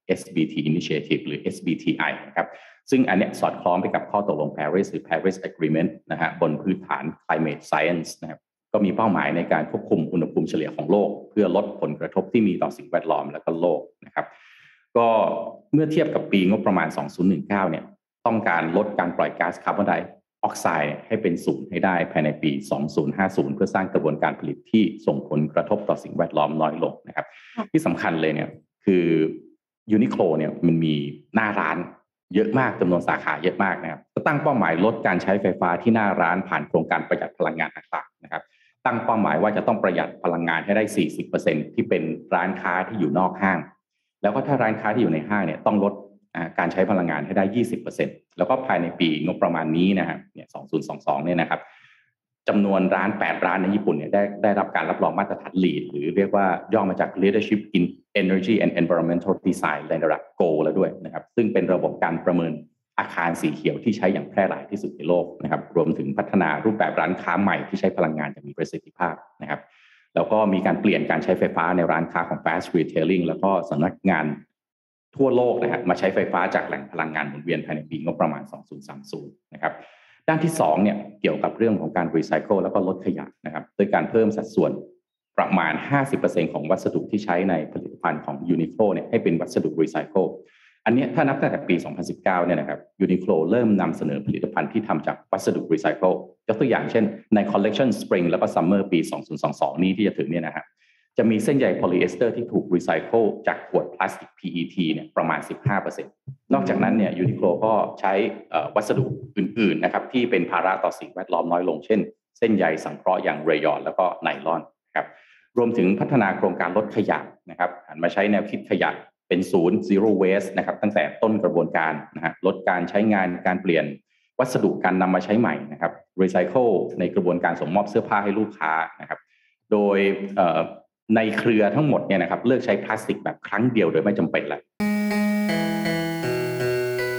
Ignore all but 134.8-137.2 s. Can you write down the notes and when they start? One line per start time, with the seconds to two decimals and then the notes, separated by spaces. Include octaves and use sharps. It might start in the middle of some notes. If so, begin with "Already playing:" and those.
Already playing: G#3
135.11 G#3
135.49 E3
135.85 E3
136.23 B2
136.60 B2
136.99 B4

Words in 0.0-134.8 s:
SBT Initiative หรือ SBTI นะครับ ซึ่งอันนี้สอดคล้องไปกับข้อตกลง Paris หรือ Paris Agreement นะฮะบนพื้นฐาน climate science นะครับ ก็มีเป้าหมายในการควบคุมอุณหภูมิเฉลี่ยของโลก เพื่อลดผลกระทบที่มีต่อสิ่งแวดล้อมและก็โลกนะครับก็ เมื่อเทียบกับปีงบประมาณ 2019 เนี่ย ต้องการลดการปล่อยก๊าซคาร์บอนไดออกไซด์ให้เป็นศูนย์ให้ได้ภายในปี 2050 เพื่อสร้างกระบวนการผลิตที่ส่งผลกระทบต่อสิ่งแวดล้อมน้อยลงนะครับ ที่สำคัญเลยเนี่ยคือยูนิโคลเนี่ยมันมีหน้าร้านเยอะมากจำนวนสาขาเยอะมากนะครับก็ตั้งเป้าหมายลดการใช้ไฟฟ้าที่หน้าร้านผ่านโครงการประหยัดพลังงานต่างๆนะครับตั้งเป้าหมายว่าจะต้องประหยัดพลังงานให้ได้ 40%ที่เป็น ร้านค้าที่อยู่นอกห้างแล้วก็ถ้าร้านค้าที่อยู่ในห้างเนี่ยต้องลดการใช้พลังงานให้ได้ 20%แล้วก็ภายในปีงบประมาณนี้นะครับเนี่ย 2022 เนี่ยนะครับ จำนวนร้าน 8 ร้านในญี่ปุ่นเนี่ยได้ได้รับการรับรองมาตรฐาน LEED หรือเรียกว่าย่อมาจาก Leadership in Energy and Environmental Design ในระดับ Go แล้วด้วยนะครับ ซึ่งเป็นระบบการประเมิน อาคารสีเขียวที่ใช้อย่างแพร่หลายที่สุดในโลกนะครับ รวมถึงพัฒนารูปแบบร้านค้าใหม่ที่ใช้พลังงานอย่างมีประสิทธิภาพนะครับ แล้วก็มีการเปลี่ยนการใช้ไฟฟ้าในร้านค้าของ Fast Retailing แล้วก็สำนักงาน ทั่วโลกนะฮะมาใช้ไฟฟ้าจากแหล่งพลังงานหมุนเวียนภายในปีงบประมาณ 2030 นะครับ ด้านที่2เนี่ยเกี่ยวกับเรื่องของการรีไซเคิลแล้วก็ลดขยะนะครับโดยการเพิ่มสัดส่วน ประมาณ 50%ของวัสดุที่ใช้ในผลิตภัณฑ์ของยูนิโคลเนี่ยให้เป็นวัสดุรีไซเคิล อันนี้ถ้านับตั้งแต่ปี 2019 เนี่ยนะครับยูนิโคลเริ่มนำเสนอผลิตภัณฑ์ที่ทำจากวัสดุรีไซเคิล ยกตัวอย่างเช่น ในคอลเลกชันสปริงแล้วก็ Summer ปี 2022 นี้ที่จะถึงเนี่ยนะครับ จะมีเส้นใยโพลีเอสเตอร์ที่ถูกรีไซเคิลจากขวดพลาสติก PET เนี่ยประมาณ 15%นอกจากนั้นเนี่ยยูนิโคลก็ใช้วัสดุอื่นๆนะครับที่เป็นภาระต่อสิ่งแวดล้อมน้อยลง เช่นเส้นใยสังเคราะห์อย่างเรยอนแล้วก็ไนลอนครับรวมถึงพัฒนาโครงการลดขยะนะครับหันมาใช้แนวคิดขยะ เป็นศูนย์ zero waste นะครับตั้งแต่ต้นกระบวนการนะฮะลดการใช้งานการเปลี่ยน วัสดุการนำมาใช้ใหม่นะครับรีไซเคิลในกระบวนการส่งมอบเสื้อผ้าให้ลูกค้านะครับโดยในเครือทั้งหมดเนี่ยนะครับเลิกใช้พลาสติกแบบครั้งเดียวโดยไม่จำเป็นแล้ว